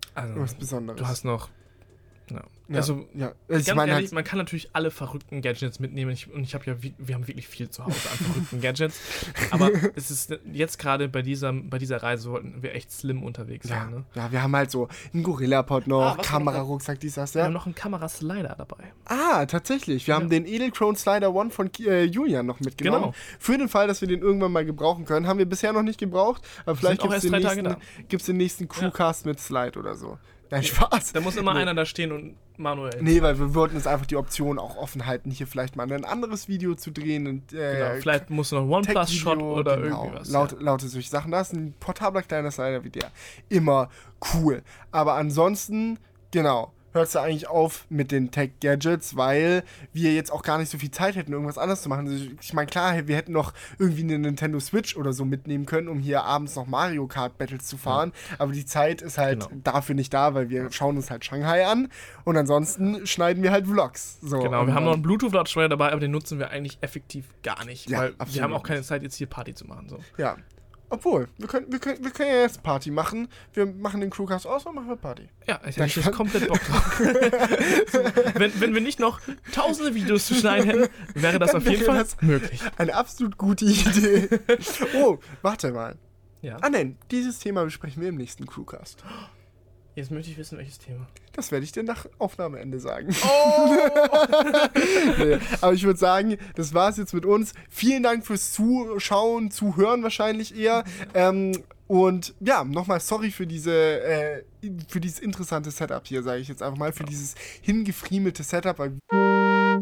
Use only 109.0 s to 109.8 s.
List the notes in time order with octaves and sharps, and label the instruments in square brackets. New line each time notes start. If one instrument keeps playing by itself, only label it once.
[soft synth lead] G3 [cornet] A#4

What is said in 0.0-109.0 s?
Also, Irgendwas Besonderes? du hast noch. Ja. ja, Also, ja. Ich Ganz meine ehrlich, halt, man kann natürlich alle verrückten Gadgets mitnehmen. Ich, und ich habe ja, wir haben wirklich viel zu Hause an verrückten Gadgets. Aber es ist jetzt gerade bei dieser, bei dieser Reise wollten wir echt slim unterwegs ja, sein. Ne? ja, wir haben halt so einen Gorilla-Pod noch, Ah, Kamerarucksack, dies, das, Wir haben ja. noch einen Kameraslider dabei. Ah, tatsächlich. Wir haben den Edelchrome Slider One von äh, Julian noch mitgenommen. Genau. Für den Fall, dass wir den irgendwann mal gebrauchen können. Haben wir bisher noch nicht gebraucht, aber vielleicht gibt es den, nächsten- den nächsten Crewcast mit Slide oder so. Nein, Spaß. Da muss immer Nee. einer da stehen und manuell. Nee, weil wir wollten uns einfach die Option auch offen halten, hier vielleicht mal ein anderes Video zu drehen. Und, äh, Genau, vielleicht muss noch ein OnePlus-Shot oder genau, irgendwie was. Laut, ja. Lauter solche Sachen. Da ist ein portabler kleiner Slider wie der. Immer cool. Aber ansonsten, genau, hört es eigentlich auf mit den Tech-Gadgets, weil wir jetzt auch gar nicht so viel Zeit hätten, irgendwas anderes zu machen. Also ich- meine, klar, wir hätten noch irgendwie eine Nintendo Switch oder so mitnehmen können, um hier abends noch Mario Kart Battles zu fahren. Aber die Zeit ist halt Genau. dafür nicht da, weil wir schauen uns halt Shanghai an und ansonsten schneiden wir halt Vlogs. So, Genau, wir haben noch einen Bluetooth-Lautsprecher dabei, aber den nutzen wir eigentlich effektiv gar nicht. Ja, weil wir absolut haben auch keine. Zeit, jetzt hier Party zu machen. So. Ja. Obwohl, wir können, wir, können, wir können ja jetzt Party machen. Wir machen den Crewcast aus und machen wir Party. Ja, ich hätte jetzt komplett Bock drauf. wenn, wenn wir nicht noch tausende Videos zu schneiden hätten, wäre das Dann auf jeden Fall möglich. Eine absolut gute Idee. oh, warte mal. Ja. Ah nein, dieses Thema besprechen wir im nächsten Crewcast. Jetzt möchte ich wissen, welches Thema. Das werde ich dir nach Aufnahmeende sagen. Oh! nee, aber ich würde sagen, das war's jetzt mit uns. Vielen Dank fürs Zuschauen, Zuhören wahrscheinlich eher. Ähm, und ja, nochmal sorry für diese äh, für dieses interessante Setup hier, sage ich jetzt einfach mal, für dieses hingefriemelte Setup, weil